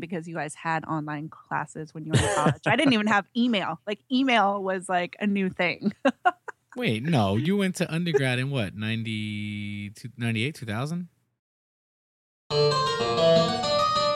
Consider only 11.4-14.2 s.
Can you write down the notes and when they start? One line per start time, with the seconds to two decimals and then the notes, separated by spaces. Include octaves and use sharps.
12.51 D3
12.71 C5
12.86 A#4
13.00 A#2
13.17 E3
13.36 A#3
13.48 F#5
13.63 D4
13.79 D#5
13.96 D4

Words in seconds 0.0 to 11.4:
because you guys had online classes when you were in college i didn't even have email like email was like a new thing Wait, no, you went to undergrad in what 90, 98, 2000?